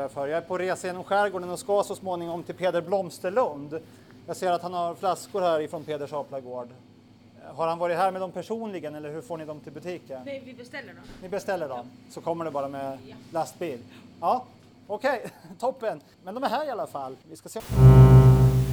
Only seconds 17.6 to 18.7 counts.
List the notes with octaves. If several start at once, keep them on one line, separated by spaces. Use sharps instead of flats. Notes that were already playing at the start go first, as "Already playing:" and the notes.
B1 C3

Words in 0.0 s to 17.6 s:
jag för. Jag är på resa genom skärgården och ska så småningom till Peder Blomsterlund. Jag ser att han har flaskor här ifrån Peders Aplagård. Har han varit här med dem personligen eller hur får ni dem till butiken? Nej, vi beställer dem. Ni beställer dem, så kommer det bara med lastbil? Ja, okej, toppen. Men de är här i alla fall. Vi ska se